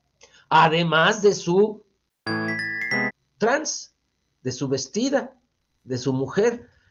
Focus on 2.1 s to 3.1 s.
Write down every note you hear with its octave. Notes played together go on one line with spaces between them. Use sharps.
A2 E3 A3 G#6
B6
A6
C7
C3 G#3 B3 B6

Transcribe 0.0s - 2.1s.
además de su